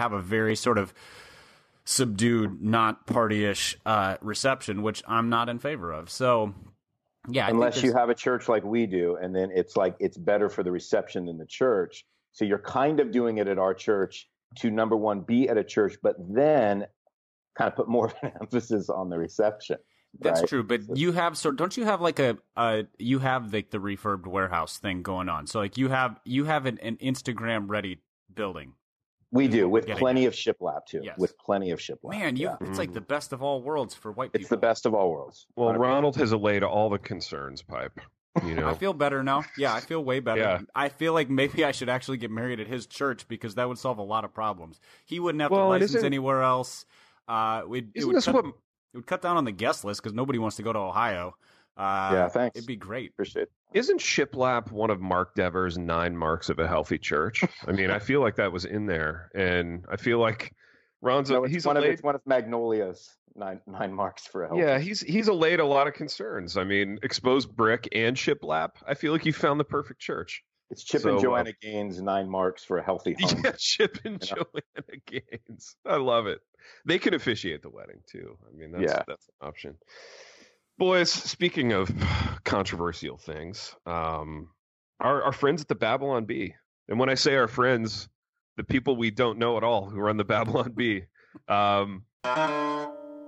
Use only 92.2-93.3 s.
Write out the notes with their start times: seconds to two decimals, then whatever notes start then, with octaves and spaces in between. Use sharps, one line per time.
92.24 B2
92.36 D#3
92.47 D3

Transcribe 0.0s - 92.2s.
have a very sort of subdued not partyish uh reception which i'm not in favor of. So yeah I unless you have a church like we do and then it's like it's better for the reception than the church. So you're kind of doing it at our church to number one be at a church but then kind of put more of an emphasis on the reception That's right? true, but you have sort. Don't you have like a uh you have like the refurbed warehouse thing going on? So like you have you have an, an Instagram ready building. we do with getting plenty of shiplap too Yes. with plenty of shiplap Man, you Yeah. it's like the best of all worlds for white people. it's the best of all worlds Well, 100%. Ronald has allayed all the concerns, pipe. You know, I feel better now. Yeah, I feel way better. Yeah. I feel like maybe I should actually get married at his church because that would solve a lot of problems. He wouldn't have Well, to license anywhere else. Uh, we'd, it isn't would this cut, what? It would cut down on the guest list because nobody wants to go to Ohio. Uh, Yeah, thanks. It'd be great. appreciate it. Isn't shiplap one of Mark Dever's nine marks of a healthy church? I mean, I feel like that was in there, and I feel like Ron's No, it's he's one of allayed, it's one of Magnolia's nine nine marks for help. yeah he's he's allayed a lot of concerns. I mean, exposed brick and shiplap. I feel like you found the perfect church. It's Chip So, and uh, Joanna Gaines nine marks for a healthy home. Yeah, Chip and You know? Joanna Gaines. I love it. They can officiate the wedding too. I mean, that's Yeah. that's an option. Boys, speaking of controversial things, um, our our friends at the Babylon Bee, and when I say our friends, the people we don't know at all who run the Babylon Bee, um,